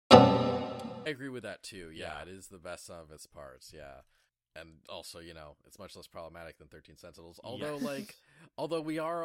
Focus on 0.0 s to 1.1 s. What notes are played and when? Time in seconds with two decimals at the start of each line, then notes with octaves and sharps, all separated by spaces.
0.11 F#2 B2 G3 B3 C4 A5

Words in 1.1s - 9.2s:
agree with that too. Yeah, Yeah. it is the best sum of its parts. Yeah. And also, you know, it's much less problematic than 13 Sentinels. Although Yes. like although we are